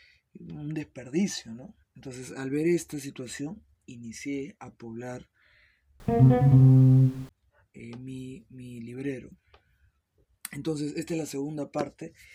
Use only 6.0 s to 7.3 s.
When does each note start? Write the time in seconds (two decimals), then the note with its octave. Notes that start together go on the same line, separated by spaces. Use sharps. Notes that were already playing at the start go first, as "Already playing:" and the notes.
6.08 A#3
6.19 C3
6.30 B3
6.41 C#3
6.52 C3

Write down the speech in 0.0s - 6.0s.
un desperdicio, ¿no? Entonces al ver esta situación inicié a poblar